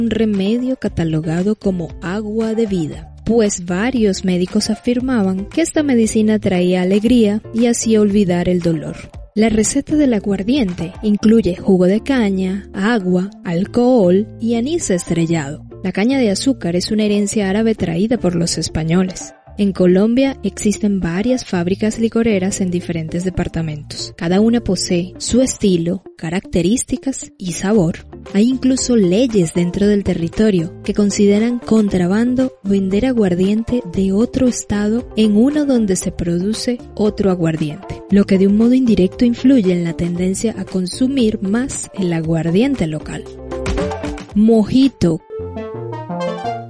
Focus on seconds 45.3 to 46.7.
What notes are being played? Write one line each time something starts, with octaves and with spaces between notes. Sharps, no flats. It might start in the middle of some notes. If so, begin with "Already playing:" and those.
Already playing: A4
F2
A3
A#2
D#4
F3
C5
A3 D5
G5
A#2 F5